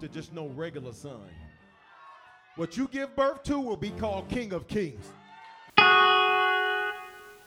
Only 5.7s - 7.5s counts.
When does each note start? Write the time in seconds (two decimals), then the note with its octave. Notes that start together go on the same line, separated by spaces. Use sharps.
5.78 F#4 G#4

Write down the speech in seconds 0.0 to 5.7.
to just no regular son. What you give birth to will be called King of Kings